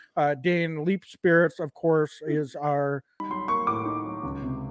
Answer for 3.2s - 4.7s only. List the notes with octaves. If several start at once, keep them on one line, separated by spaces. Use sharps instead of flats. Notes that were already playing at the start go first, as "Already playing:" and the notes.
Already playing: G3 D#4 B5
F#3 C6
A#3 C#6
A2 D6
D#4
F#3
C#2
C3